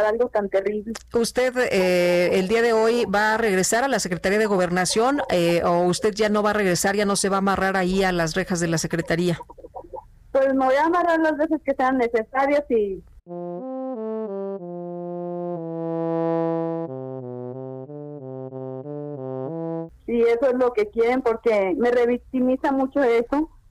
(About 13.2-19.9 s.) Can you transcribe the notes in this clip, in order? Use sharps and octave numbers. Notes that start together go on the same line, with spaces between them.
F3
C4
A3
G3
F3
E3
C3
B2
C3
D3
C3
C3
D3
C3
E3